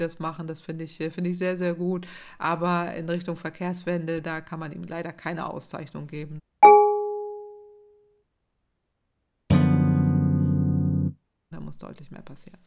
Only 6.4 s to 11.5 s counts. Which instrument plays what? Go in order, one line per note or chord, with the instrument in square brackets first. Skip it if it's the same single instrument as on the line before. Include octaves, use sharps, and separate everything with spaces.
[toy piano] G#4 G#5
[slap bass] F#2 D3 F3 B3